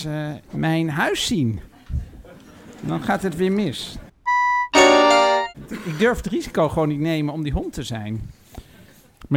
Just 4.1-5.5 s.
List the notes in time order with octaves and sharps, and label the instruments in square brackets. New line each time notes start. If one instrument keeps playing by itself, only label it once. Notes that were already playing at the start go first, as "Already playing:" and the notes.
[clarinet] B5
[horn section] A#3 G4 D5 [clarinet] D4 [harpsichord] D#4 F#4 C#5 [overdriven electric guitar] A#5
[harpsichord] F5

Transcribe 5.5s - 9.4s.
Ik durf het risico gewoon niet nemen om die hond te zijn. Maar